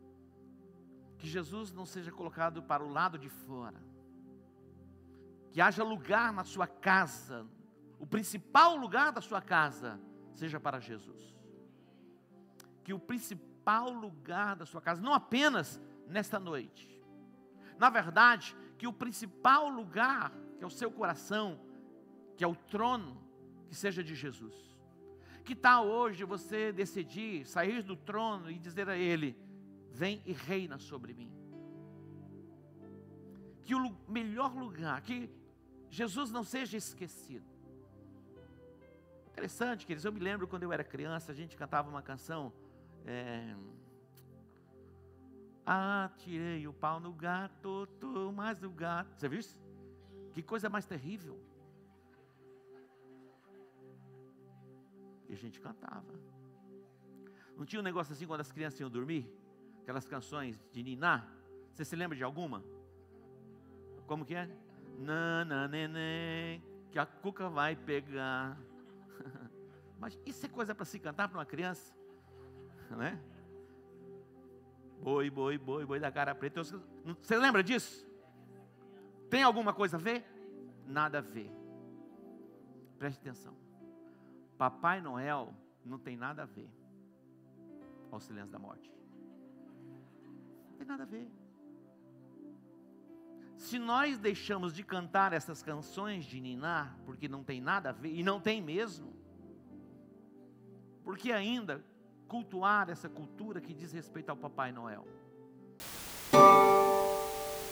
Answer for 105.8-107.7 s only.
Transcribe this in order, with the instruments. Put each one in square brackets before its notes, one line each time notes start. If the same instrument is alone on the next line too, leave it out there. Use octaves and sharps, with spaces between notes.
[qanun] G3 A4 D5 D6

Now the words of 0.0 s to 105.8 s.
Que Jesus não seja colocado para o lado de fora. Que haja lugar na sua casa, o principal lugar da sua casa seja para Jesus. Que o principal lugar da sua casa, não apenas nesta noite, na verdade, que o principal lugar, que é o seu coração, que é o trono, que seja de Jesus. Que tal hoje você decidir sair do trono e dizer a Ele: Vem e reina sobre mim? Que o melhor lugar, que Jesus não seja esquecido. Interessante, queridos, eu me lembro quando eu era criança, a gente cantava uma canção. É... Ah, tirei o pau no gato, tô mais no gato. Você viu isso? Que coisa mais terrível. E a gente cantava. Não tinha um negócio assim quando as crianças iam dormir? Aquelas canções de Niná? Você se lembra de alguma? Como que é? Nana, neném, que a cuca vai pegar. Mas isso é coisa para se cantar para uma criança? Né? Boi, boi, boi, boi da cara preta. Você lembra disso? Tem alguma coisa a ver? Nada a ver. Preste atenção. Papai Noel não tem nada a ver ao silêncio da morte. Não tem nada a ver. Se nós deixamos de cantar essas canções de Niná, porque não tem nada a ver, e não tem mesmo, porque ainda cultuar essa cultura que diz respeito ao Papai Noel?